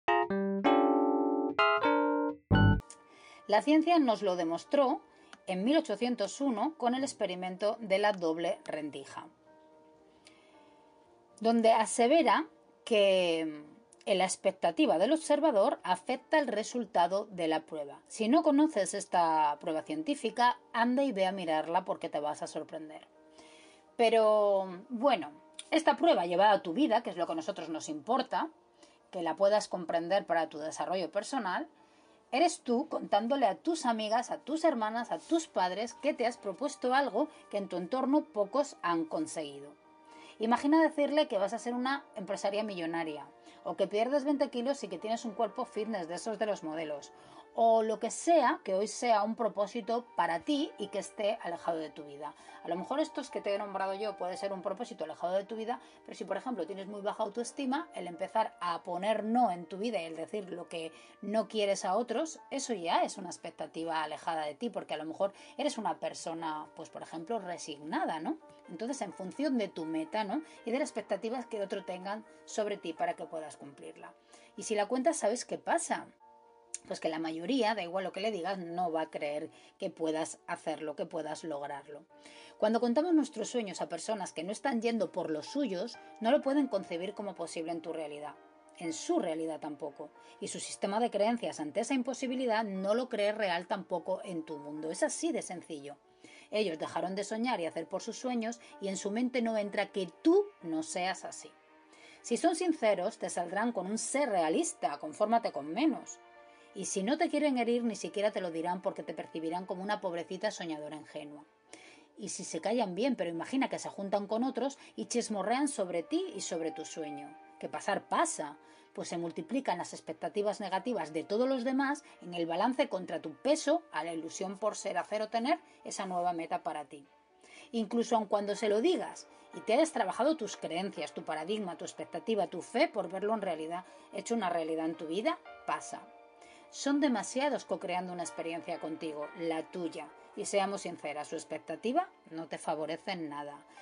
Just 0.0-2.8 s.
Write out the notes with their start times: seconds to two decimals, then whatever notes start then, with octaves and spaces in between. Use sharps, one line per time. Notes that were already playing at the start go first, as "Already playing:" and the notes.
0.08 F4 G#4 A#5
0.30 G3
0.64 C#4 D4 F4 G4 A4
1.59 G#4 E5 C6 D#6 F6
1.81 D4 A#4 C5
2.51 G#1 G2 A4 F#6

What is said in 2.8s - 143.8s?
La ciencia nos lo demostró en 1801 con el experimento de la doble rendija, donde asevera que la expectativa del observador afecta el resultado de la prueba. Si no conoces esta prueba científica, anda y ve a mirarla porque te vas a sorprender. Pero bueno, esta prueba llevada a tu vida, que es lo que a nosotros nos importa, que la puedas comprender para tu desarrollo personal, eres tú contándole a tus amigas, a tus hermanas, a tus padres que te has propuesto algo que en tu entorno pocos han conseguido. Imagina decirle que vas a ser una empresaria millonaria, o que pierdes 20 kilos y que tienes un cuerpo fitness de esos de los modelos, o lo que sea que hoy sea un propósito para ti y que esté alejado de tu vida. A lo mejor estos que te he nombrado yo puede ser un propósito alejado de tu vida, pero si por ejemplo tienes muy baja autoestima, el empezar a poner no en tu vida y el decir lo que no quieres a otros, eso ya es una expectativa alejada de ti, porque a lo mejor eres una persona, pues por ejemplo, resignada, ¿no? Entonces, en función de tu meta, ¿no? Y de las expectativas que otro tengan sobre ti para que puedas cumplirla. Y si la cuentas, ¿sabes qué pasa? Pues que la mayoría, da igual lo que le digas, no va a creer que puedas hacerlo, que puedas lograrlo. Cuando contamos nuestros sueños a personas que no están yendo por los suyos, no lo pueden concebir como posible en tu realidad. En su realidad tampoco. Y su sistema de creencias ante esa imposibilidad no lo cree real tampoco en tu mundo. Es así de sencillo. Ellos dejaron de soñar y hacer por sus sueños y en su mente no entra que tú no seas así. Si son sinceros, te saldrán con un ser realista, confórmate con menos. Y si no te quieren herir, ni siquiera te lo dirán porque te percibirán como una pobrecita soñadora ingenua. Y si se callan bien, pero imagina que se juntan con otros y chismorrean sobre ti y sobre tu sueño. Que pasar pasa, pues se multiplican las expectativas negativas de todos los demás en el balance contra tu peso a la ilusión por ser, hacer o tener esa nueva meta para ti. Incluso aun cuando se lo digas y te hayas trabajado tus creencias, tu paradigma, tu expectativa, tu fe por verlo en realidad, hecho una realidad en tu vida, pasa son demasiados co-creando una experiencia contigo, la tuya. Y seamos sinceras, su expectativa no te favorece en nada.